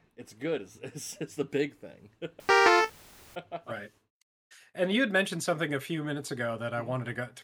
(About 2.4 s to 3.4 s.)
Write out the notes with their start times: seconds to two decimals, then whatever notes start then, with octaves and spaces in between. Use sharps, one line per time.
2.49 G4 A#4
2.66 F4 A4